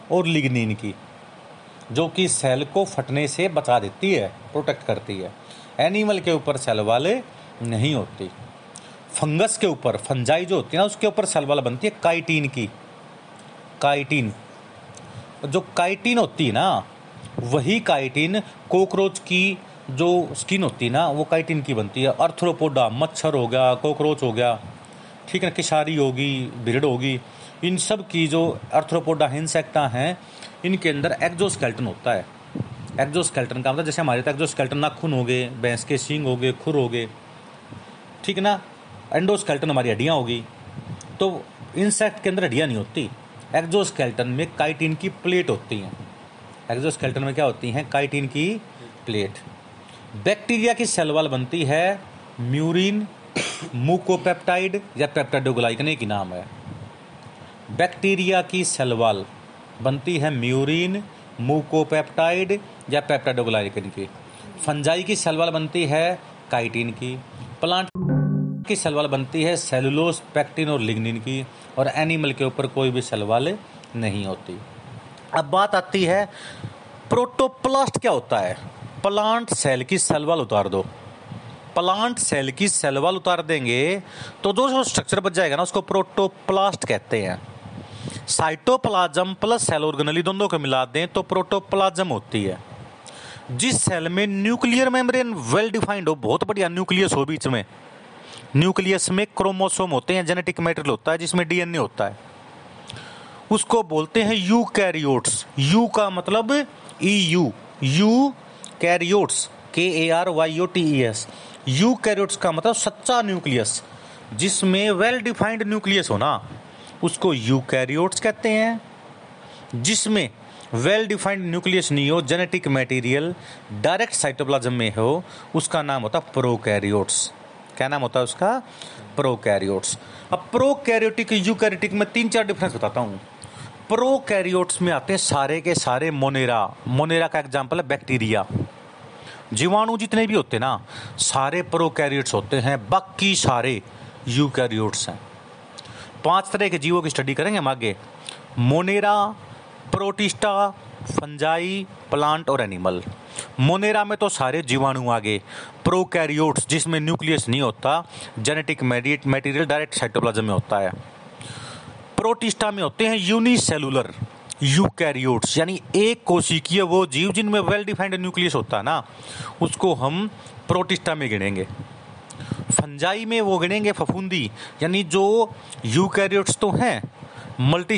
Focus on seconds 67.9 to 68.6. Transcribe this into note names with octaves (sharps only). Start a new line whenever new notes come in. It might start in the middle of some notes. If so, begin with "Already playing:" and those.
F#3
D3
C4
G3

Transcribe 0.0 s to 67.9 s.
और लिग्निन की, जो कि सेल को फटने से बचा देती है, प्रोटेक्ट करती है। एनिमल के ऊपर सेल वाले नहीं होती। फंगस के ऊपर, फंजाई जो होती है ना, उसके ऊपर सेलवाल बनती है, काइटीन की। काइटीन, जो काइटीन होती है ना, वही काइटीन कोकरोच की जो स्किन होती है ना, वो काइटिन की बनती है। अर्थरोपोडा मच्छर हो गया कॉकरोच हो गया, ठीक है किशारी होगी भिड़ होगी, इन सब की जो अर्थरोपोडा इंसेक्टा हैं, इनके अंदर एक्जोस्केल्टन होता है। एक्जोस्केल्टन का मतलब जैसे हमारे तक एक्जोस्केल्टन नाखून हो गए, भैंस के सींग हो गए, खुर हो गए, ठीक है ना एंडोस्केल्टन हमारी हड्डियाँ होगी। तो इंसेक्ट के अंदर हड्डियाँ नहीं होती एक्जोस्केल्टन में काइटिन की प्लेट होती हैं। एक्जोस्केल्टन में क्या होती हैं? काइटिन की प्लेट बैक्टीरिया की सेल वाल बनती है म्यूरिन, मुकोपेप्टाइड या पेप्टाइडोग्लाइकने की नाम है। बैक्टीरिया की सेल वाल बनती है म्यूरिन, मुकोपेप्टाइड या पेप्टाइडोग्लाइकन की। फंजाई की सेलवाल बनती है काइटिन की। प्लांट